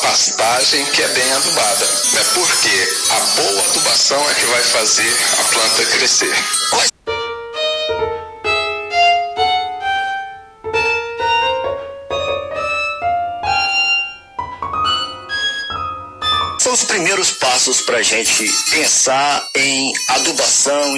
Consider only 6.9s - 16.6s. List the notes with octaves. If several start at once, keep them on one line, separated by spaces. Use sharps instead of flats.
A#4 D5
D#5
A#4
A4
G#4 E5
F5
A4 F#5
G5
A4
A#4 A5
B4 A#5
C5
C#5
C#5 D#6
D5
C#5
D#5
D5 E6
F5
G#5
G5 F6
B5
C#6
D#6
E6 F#6
G#6
E6
D#6
D#6 A6
D6
C#6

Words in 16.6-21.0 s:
são os primeiros passos para a gente pensar em adubação